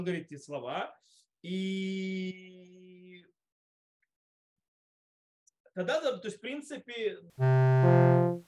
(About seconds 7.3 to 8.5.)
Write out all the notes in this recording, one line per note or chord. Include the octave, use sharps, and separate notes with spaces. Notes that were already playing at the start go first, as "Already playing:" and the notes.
C3
F3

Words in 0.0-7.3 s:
он говорит эти слова. И тогда, то есть, в принципе,